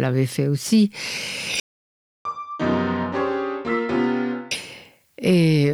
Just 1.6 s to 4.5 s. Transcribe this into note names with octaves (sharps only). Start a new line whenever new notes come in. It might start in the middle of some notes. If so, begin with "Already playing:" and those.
D6
F#2 C3 F3 B3 D#4
C#4 D4 G4 G#4 C5 C#5
A#3 F4 E6 B6
C3 B3 C#4 F4